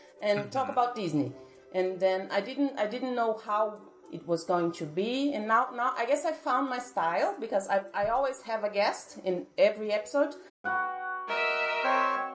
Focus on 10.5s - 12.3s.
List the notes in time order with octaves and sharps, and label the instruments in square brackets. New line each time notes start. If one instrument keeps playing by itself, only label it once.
[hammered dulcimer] F#4 F#5 G5
[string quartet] A#4 D#5 E5
[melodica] C4 C5 C#5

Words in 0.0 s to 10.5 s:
and talk about Disney, and then I didn't I didn't know how it was going to be. And now now i guess i found my style because i, I always have a guest in every episode.